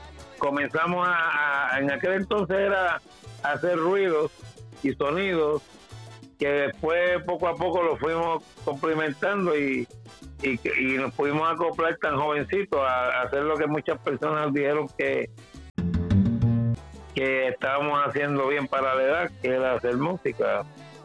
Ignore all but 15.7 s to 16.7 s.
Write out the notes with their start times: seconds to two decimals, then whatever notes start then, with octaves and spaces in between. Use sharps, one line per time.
15.78 F2
15.94 F2
16.10 G2
16.25 A#2
16.42 A#2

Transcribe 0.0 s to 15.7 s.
comenzamos a, en aquel entonces era hacer ruidos y sonidos que después poco a poco lo fuimos complementando y, y, y nos pudimos acoplar tan jovencitos a, hacer lo que muchas personas dijeron que,